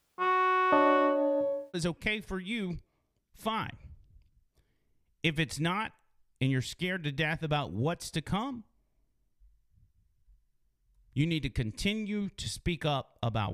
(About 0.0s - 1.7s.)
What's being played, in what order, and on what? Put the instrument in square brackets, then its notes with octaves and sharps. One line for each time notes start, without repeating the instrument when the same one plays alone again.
[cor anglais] F#4
[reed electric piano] D4 D#5 A5 [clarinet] C#5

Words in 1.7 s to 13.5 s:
is okay for you, fine. If it's not and you're scared to death about what's to come, you need to continue to speak up about